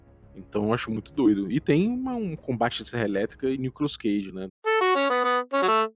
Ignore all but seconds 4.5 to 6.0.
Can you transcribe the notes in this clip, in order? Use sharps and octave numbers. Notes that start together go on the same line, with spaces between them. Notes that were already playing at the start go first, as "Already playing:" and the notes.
A4
F#4
C#4
B3
B3
C#4
F#3
A3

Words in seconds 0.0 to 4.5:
Então eu acho muito doido. E tem uma, um combate de serra elétrica e Nicolas Cage, né?